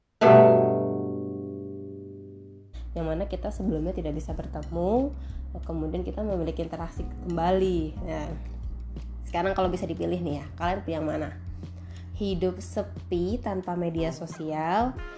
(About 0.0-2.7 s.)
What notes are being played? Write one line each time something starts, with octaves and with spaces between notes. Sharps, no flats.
G2 B2 F#3 A3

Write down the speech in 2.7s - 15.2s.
yang mana kita sebelumnya tidak bisa bertemu, kemudian kita memiliki interaksi kembali. Ya sekarang kalau bisa dipilih nih ya, kalian pilih yang mana? Hidup sepi tanpa media sosial